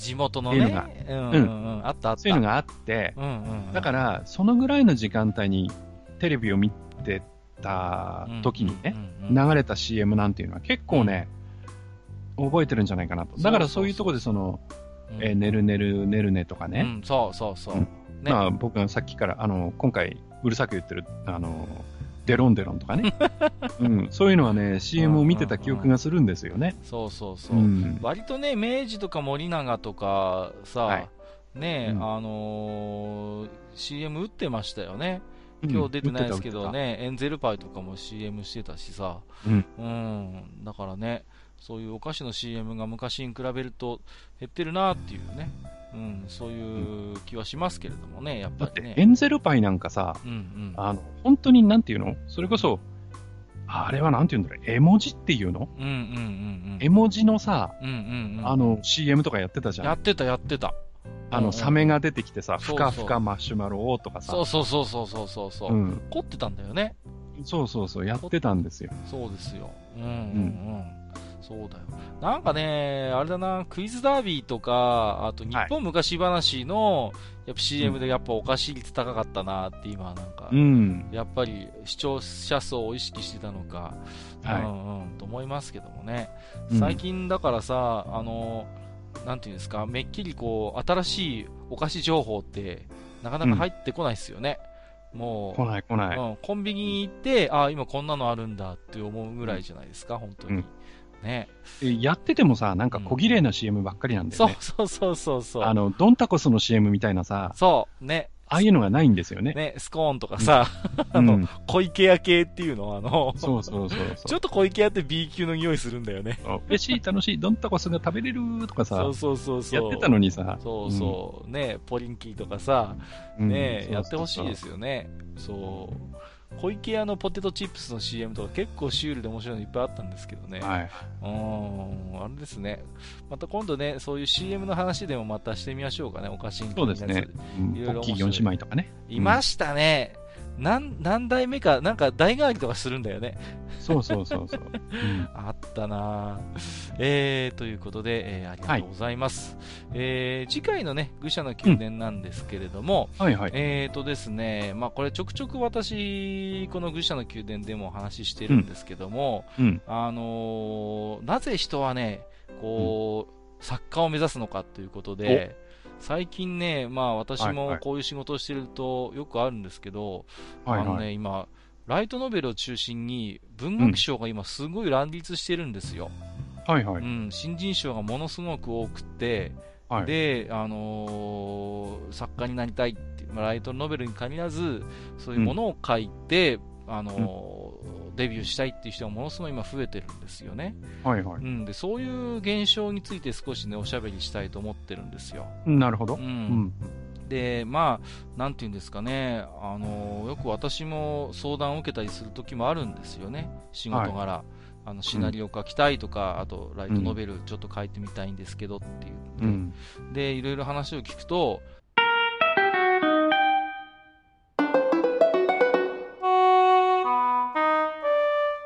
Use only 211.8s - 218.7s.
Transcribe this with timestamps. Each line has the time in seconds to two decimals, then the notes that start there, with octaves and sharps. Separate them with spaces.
211.98 A#4
212.41 E5
212.57 G4
212.74 F#4
213.03 D#4
213.32 G5
214.59 D4
214.74 C5
214.92 E4
215.04 B4
215.21 E5
215.34 F#4
215.49 F#5
215.61 B4
215.74 F#4
216.23 F#4
217.05 B3
217.55 D#4
218.03 D5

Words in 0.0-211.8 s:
地元のっていうの。うんうんうん。あったあった。そういうのがあって、うんうんうん。だから、そのぐらいの時間帯にテレビを見て た時にね、うんうんうん、流れた CM なんていうのは結構ね、覚えてるんじゃないかなと。だからそういうところでその、うんえー、ねるねるねるねとかね、うん、そうそうそう。うんね。まあ僕がさっきから、あの、今回うるさく言ってる、あの、デロンデロンとかね、うん、そういうのはね、CM を見てた記憶がするんですよね。そうそうそう。うん。割とね、明治とか森永とかさ、はい。ね、うん。あのー CM 打ってましたよね。今日出てないですけどね、エンゼルパイとかも CM してたしさ、うん。うん、だからね、そういうお菓子の CM が昔に比べると 減ってるなっていうね、うん、そういう気はしますけれどもね、やっだって、ぱりね。エンゼルパイなんかさ、うんうん。あの、本当になんていうの？それこそ、あれはなんていうんだろう、絵文字っていうの？うんうんうんうん。絵文字のさ、うんうんうん。あの、CM とかやってたじゃん。やってたやってた。あの、サメが出てきてさ、ふかふかマシュマロをとかさ。そうそうそうそうそうそうそう。うん。凝ってたんだよね。そうそうそう、やってたんですよ。そうですよ。うんうんうん。そうだよ。なんかね、あれだな、クイズダービーとか、あと日本昔話の、やっぱ CM でやっぱお菓子率高かったなって今なんか、うん。やっぱり視聴者層を意識してたのか、はいうんうん、と思いますけどもね。うん最近だからさ、あの、なんていうんですか、めっきりこう、新しいお菓子情報って、なかなか入ってこないですよね。もう、来ない来ない。うん、コンビニに行って、ああ、今こんなのあるんだって思うぐらいじゃないですか、本当に。うんね。えやっててもさ、なんか小綺麗な CM ばっかりなんだよね。そうそうそうそうそう。あの、ドンタコスの CM みたいなさ、そう、ね。ああいうのがないんですよね。ね、スコーンとかさ、あの、うん小池屋系っていうのあの、そうそうそうそう。ちょっと小池屋って B 級の匂いするんだよね。嬉しい、楽しい、ドンタコスが食べれるとかさそう、そうそうそう。やってたのにさ、そうそう、ね、ポリンキーとかさ、うんね、うんやってほしいですよね。そう。小池屋のポテトチップスの CM とか結構シュールで面白いのいっぱいあったんですけどね。はい。うーん、あれですね。また今度ね、そういう CM の話でもまたしてみましょうかね、お菓子にそうですね。うんいろいろ面白いポッキー四姉妹とかね。いましたね。何、何代目か、なんか代替わりとかするんだよね。そうそうそうそう。う んあったなぁえー、ということで、えーありがとうございます。えー次回のね、愚者の宮殿なんですけれども、はいはい。えーとですね、まあこれちょくちょく私、この愚者の宮殿でもお話ししてるんですけども、うん。あのーなぜ人はね、こう、作家を目指すのかということで、最近ね、まあ私はいはいもこういう仕事をしてるとよくあるんですけど、はいあのね、はい。今、ライトノベルを中心に文学賞が今すごい乱立してるんですよ。はいはい。うん、新人賞がものすごく多くて、はい。で、あのー作家になりたいって、まあ、ライトノベルに限らず、そういうものを書いて、あのーデビューしたいっていう人がものすごい今増えてるんですよね。はいはうん、で、そういう現象について少しね、おしゃべりしたいと思ってるんですよ。い。なるほど。う。うんん。で、まあ、なんていうんですかね、あのーよく私も相談を受けたりする時もあるんですよね、仕事柄。あのシナリオ書きたいとか、あとライトノベルちょっと書いてみたいんですけどっていう。うん。で、いろいろ話を聞くと、